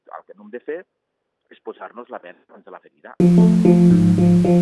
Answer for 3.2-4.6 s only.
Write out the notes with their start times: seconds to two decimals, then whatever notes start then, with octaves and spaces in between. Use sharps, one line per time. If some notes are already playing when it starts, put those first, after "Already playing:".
Already playing: F3
3.38 A3
3.65 F3
3.91 G#2
4.18 F3
4.45 F3